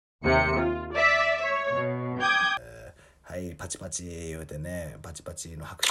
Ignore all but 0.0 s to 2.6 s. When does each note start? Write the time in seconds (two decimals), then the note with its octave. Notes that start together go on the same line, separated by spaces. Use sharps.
0.24 D#2 C3 C#7
0.59 F4
0.93 D5 E5
1.43 C#5
1.72 B2
2.20 G5 D6 D#6 G6 G#6